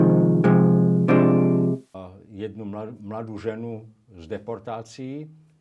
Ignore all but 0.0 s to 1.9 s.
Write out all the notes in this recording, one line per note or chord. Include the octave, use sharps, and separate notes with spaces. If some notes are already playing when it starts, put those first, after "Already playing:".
Already playing: C3 D#3 F3 G#3 D#4
C3 F3 G#3
C3 F3 G#3 D4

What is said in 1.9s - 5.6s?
jednu mladú ženu z deportácií,